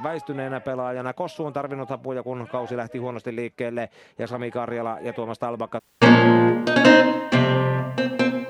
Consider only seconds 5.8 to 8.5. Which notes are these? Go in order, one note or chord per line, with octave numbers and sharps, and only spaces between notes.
A#2 F3 G#3 A#3 C#4
D#4
C#4
C4 D#4
F2 C3 G3 C4
C4
C4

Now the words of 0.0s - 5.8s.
väistyneenä pelaajana. Kossu on tarvinnut apuja, kun kausi lähti huonosti liikkeelle ja Sami Karjala ja Tuomas Talbakka